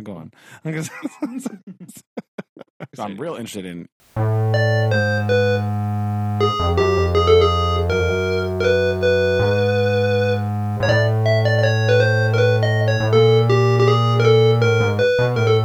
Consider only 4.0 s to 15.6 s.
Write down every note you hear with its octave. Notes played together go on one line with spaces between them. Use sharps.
A2
D5
G#2 C5
B4
G#4
F2
F#2 G4
F2
G#4
A4
G#4
F#2 A#4
F2
F#2
A#4
B4
B4
G#2
G#2 C#5
A2 D5
E5
D5
D5
C#5
B4
C5
A#4
B4
D#5
C#5
A2
A#2 A4
G4
G4
G#4
A#4
A4
A2 A#4
G#2
B4
B2
A2 A#4
A4